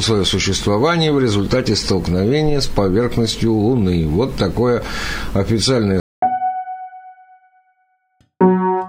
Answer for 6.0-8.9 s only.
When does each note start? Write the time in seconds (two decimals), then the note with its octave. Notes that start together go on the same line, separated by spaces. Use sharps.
6.22 F#5
8.41 F#3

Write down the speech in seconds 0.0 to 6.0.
свое существование в результате столкновения столкновения с поверхностью Луны. Вот такое официальное